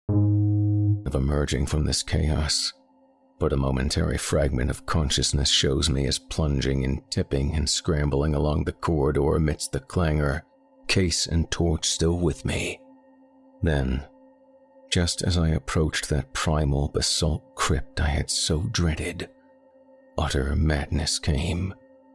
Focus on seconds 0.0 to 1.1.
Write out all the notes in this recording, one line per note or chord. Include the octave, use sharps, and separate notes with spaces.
G#2